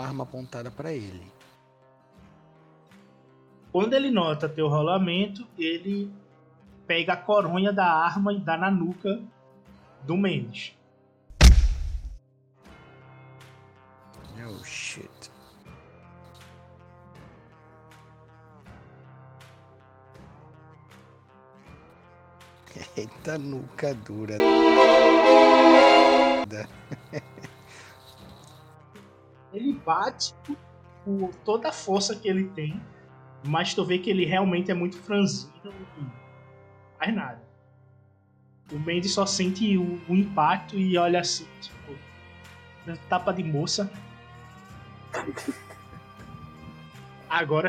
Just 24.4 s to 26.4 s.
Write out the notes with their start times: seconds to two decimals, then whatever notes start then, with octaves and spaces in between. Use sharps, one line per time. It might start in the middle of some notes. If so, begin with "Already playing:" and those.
Already playing: A#3 E4 G4
24.76 C5 E5
25.24 C4 E4 G#4 C5 E5
25.72 C#5 F5